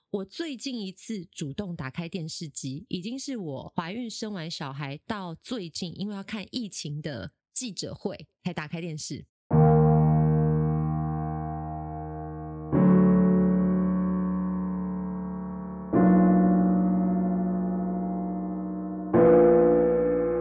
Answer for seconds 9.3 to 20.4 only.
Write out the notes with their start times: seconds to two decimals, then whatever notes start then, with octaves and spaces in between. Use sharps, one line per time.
9.51 D#2 D#3 A#3
12.72 D2 D3 F#3
15.93 B1 A#2 F#3 D4 F4
19.13 A#1 A#2 F3 B3 D4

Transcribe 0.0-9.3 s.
我最近一次主动打开电视机，已经是我怀孕生完小孩到最近，因为要看疫情的记者会才打开电视。